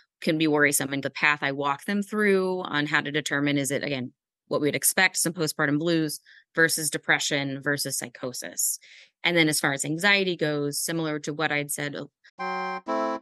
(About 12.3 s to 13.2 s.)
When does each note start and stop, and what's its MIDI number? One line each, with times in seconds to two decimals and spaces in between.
12.39 12.77 54
12.39 12.77 79
12.39 12.77 84
12.87 13.16 57
12.87 13.16 60
12.87 13.16 64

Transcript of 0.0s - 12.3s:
can be worrisome. And the path I walk them through on how to determine is it, again, what we would expect some postpartum blues versus depression versus psychosis. And then as far as anxiety goes, similar to what I'd said a